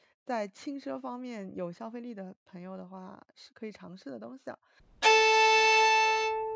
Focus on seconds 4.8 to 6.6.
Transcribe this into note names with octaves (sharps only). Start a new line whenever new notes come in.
A4 A5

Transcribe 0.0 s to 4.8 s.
在轻奢方面有消费力的朋友的话，是可以尝试的东西啊。